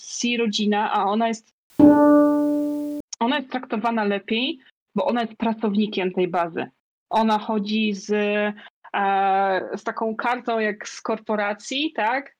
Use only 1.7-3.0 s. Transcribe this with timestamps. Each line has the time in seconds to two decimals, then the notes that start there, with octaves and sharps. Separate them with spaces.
1.80 D4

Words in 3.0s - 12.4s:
ona jest traktowana lepiej, bo ona jest pracownikiem tej bazy. Ona chodzi z, e, z taką kartą jak z korporacji, tak?